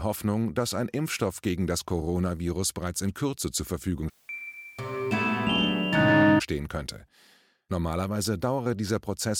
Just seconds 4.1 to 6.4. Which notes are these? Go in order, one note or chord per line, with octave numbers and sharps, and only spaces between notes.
D7
C3
A3 B3 F#4 G#6 E7
F#3 G#3 D4 F7 G7
G#2 B2 D3 E3 C#4 D#4 F#6 A6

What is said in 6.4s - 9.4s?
stehen könnte. Normalerweise dauere dieser Prozess